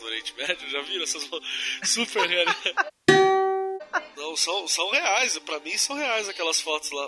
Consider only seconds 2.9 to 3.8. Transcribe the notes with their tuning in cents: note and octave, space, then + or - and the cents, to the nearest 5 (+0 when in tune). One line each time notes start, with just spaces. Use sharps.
G4 -40